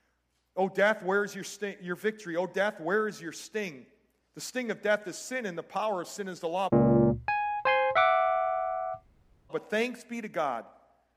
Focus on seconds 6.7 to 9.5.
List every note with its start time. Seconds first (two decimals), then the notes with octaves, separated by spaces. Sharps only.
6.72 C#2 A#2
7.28 G#5
7.65 C5 G#5 C6
7.95 E5 F#5 D6